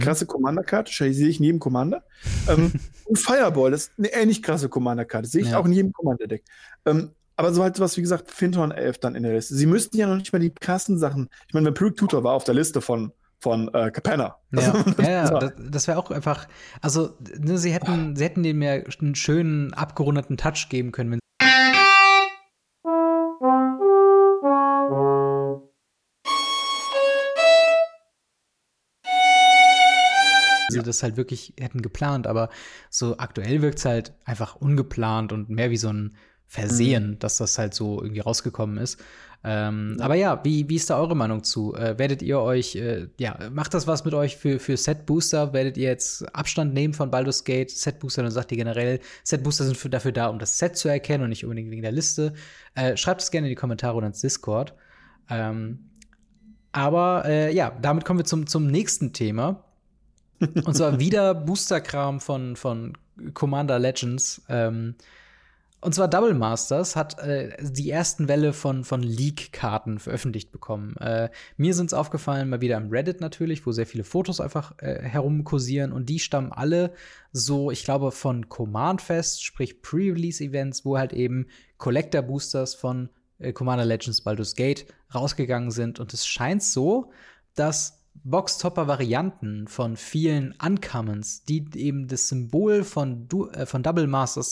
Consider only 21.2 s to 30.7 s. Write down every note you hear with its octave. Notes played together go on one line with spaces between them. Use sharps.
C4
G4
E4
C4
G4
C#4
C#3
C#6
C#5
E5
F#5
G5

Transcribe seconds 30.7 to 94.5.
sie Ja. das halt wirklich hätten geplant. Aber so aktuell wirkt's halt einfach ungeplant und mehr wie so ein Versehen, dass das halt so irgendwie rausgekommen ist. Ähm, Aber ja, wie, wie ist da eure Meinung zu? Äh, werdet ihr euch, äh, ja, macht das was mit euch für, für Set Booster? Werdet ihr jetzt Abstand nehmen von Baldur's Gate Set Booster? Dann sagt ihr generell, Set Booster sind für, dafür da, um das Set zu erkennen und nicht unbedingt wegen der Liste. Äh, schreibt es gerne in die Kommentare oder ins Discord. Ähm, aber äh, ja, damit kommen wir zum, zum nächsten Thema. Und zwar wieder Booster-Kram von, von Commander Legends. Ähm, und zwar Double Masters hat äh, die ersten Welle von, von Leak-Karten veröffentlicht bekommen. Äh, mir sind es aufgefallen, mal wieder im Reddit natürlich, wo sehr viele Fotos einfach äh, herumkursieren und die stammen alle so, ich glaube, von Command Fest, sprich Pre-Release-Events, wo halt eben Collector-Boosters von äh, Commander Legends Baldur's Gate rausgegangen sind. Und es scheint so, dass Box-Topper-Varianten von vielen Uncommons, die eben das Symbol von, du äh, von Double Masters